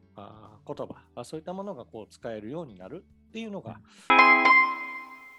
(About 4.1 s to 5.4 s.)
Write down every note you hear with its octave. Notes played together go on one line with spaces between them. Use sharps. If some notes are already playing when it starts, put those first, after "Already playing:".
Already playing: C4 E4 G#4
C6
C6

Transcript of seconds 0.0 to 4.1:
あ言葉あそういったものがこう使えるようになるっていうのが、